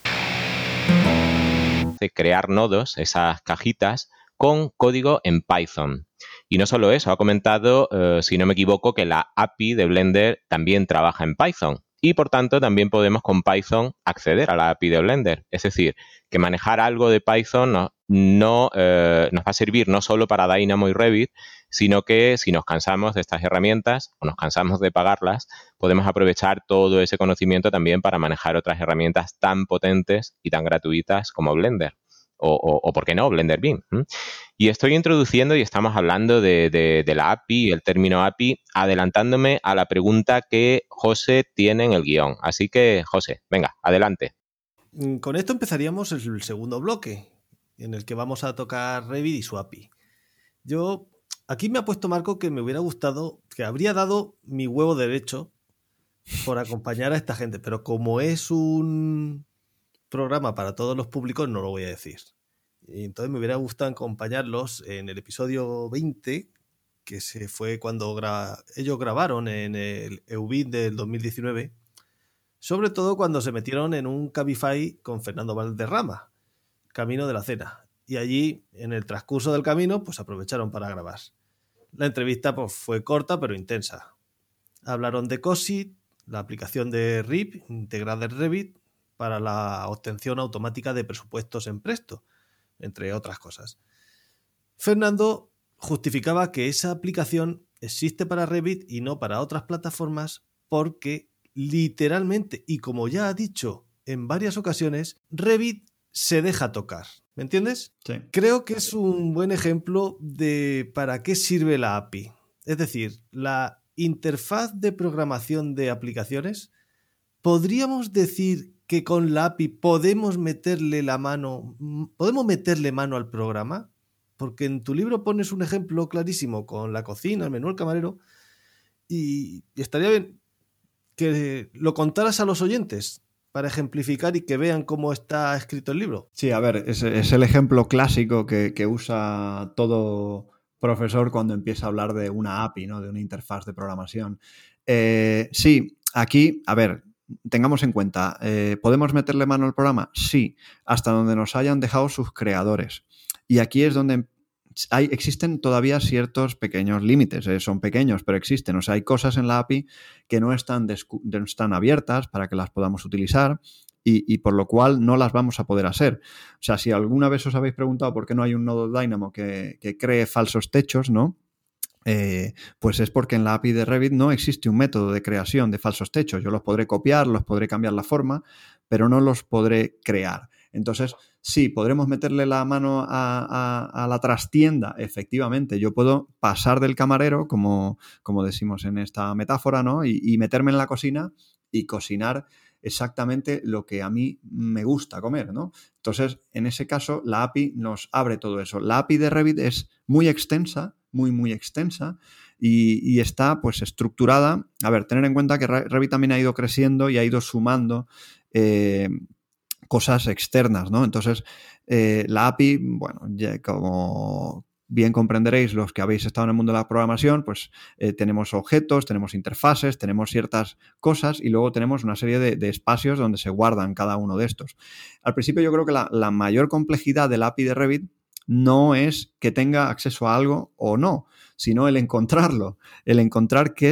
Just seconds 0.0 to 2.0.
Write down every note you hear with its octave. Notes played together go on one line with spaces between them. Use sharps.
B1 F2
F3
E2 E5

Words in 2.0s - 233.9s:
de crear nodos, esas cajitas, con código en Python. Y no solo eso, ha comentado, eh, si no me equivoco, que la API de Blender también trabaja en Python. Y por tanto, también podemos con Python acceder a la API de Blender. Es decir, que manejar algo de Python no, eh, nos va a servir no solo para Dynamo y Revit, sino que si nos cansamos de estas herramientas o nos cansamos de pagarlas, podemos aprovechar todo ese conocimiento también para manejar otras herramientas tan potentes y tan gratuitas como Blender o, ¿por qué no? Blender Beam. Y estoy introduciendo y estamos hablando de, la API, el término API, adelantándome a la pregunta que José tiene en el guion. Así que, José, venga, adelante. Mm, con esto empezaríamos el segundo bloque, en el que vamos a tocar Revit y su API. Yo, aquí me ha puesto Marco que me hubiera gustado, que habría dado mi huevo derecho por acompañar a esta gente, pero como es un programa para todos los públicos, no lo voy a decir. Entonces me hubiera gustado acompañarlos en el episodio 20, que se fue cuando ellos grabaron en el EUBIT del 2019, sobre todo cuando se metieron en un Cabify con Fernando Valderrama, camino de la cena. Y allí, en el transcurso del camino, pues aprovecharon para grabar. La entrevista pues, fue corta pero intensa. Hablaron de COSIT, la aplicación de RIP integrada en Revit, para la obtención automática de presupuestos en Presto, entre otras cosas. Fernando justificaba que esa aplicación existe para Revit y no para otras plataformas porque literalmente, y como ya ha dicho en varias ocasiones, Revit se deja tocar. ¿Me entiendes? Creo que es un buen ejemplo de para qué sirve la API. Es decir, la interfaz de programación de aplicaciones, podríamos decir que con la API podemos meterle la mano, podemos meterle mano al programa, porque en tu libro pones un ejemplo clarísimo con la cocina, el menú, el camarero, y, estaría bien que lo contaras a los oyentes para ejemplificar y que vean cómo está escrito el libro. Sí, a ver, es, el ejemplo clásico que, usa todo profesor cuando empieza a hablar de una API, ¿no? de una interfaz de programación. Eh, sí, aquí, a ver, tengamos en cuenta, eh, ¿podemos meterle mano al programa? Sí, hasta donde nos hayan dejado sus creadores. Y aquí es donde hay, existen todavía ciertos pequeños límites, eh, son pequeños, pero existen. O sea, hay cosas en la API que no están, están abiertas para que las podamos utilizar y, por lo cual no las vamos a poder hacer. O sea, si alguna vez os habéis preguntado por qué no hay un nodo Dynamo que, que cree falsos techos, ¿no? Eh, pues es porque en la API de Revit no existe un método de creación de falsos techos. Yo los podré copiar, los podré cambiar la forma, pero no los podré crear. Entonces, sí, podremos meterle la mano a, la trastienda, efectivamente. Yo puedo pasar del camarero, como, decimos en esta metáfora, ¿no? Y, y meterme en la cocina y cocinar exactamente lo que a mí me gusta comer, ¿no? Entonces, en ese caso, la API nos abre todo eso. La API de Revit es muy extensa, muy, muy extensa y, está pues estructurada. A ver, tener en cuenta que Revit también ha ido creciendo y ha ido sumando eh, cosas externas, ¿no? Entonces, eh, la API, bueno, como bien comprenderéis los que habéis estado en el mundo de la programación, pues eh, tenemos objetos, tenemos interfaces, tenemos ciertas cosas y luego tenemos una serie de, espacios donde se guardan cada uno de estos. Al principio yo creo que la, la mayor complejidad de la API de Revit no es que tenga acceso a algo o no, sino el encontrarlo, el encontrar qué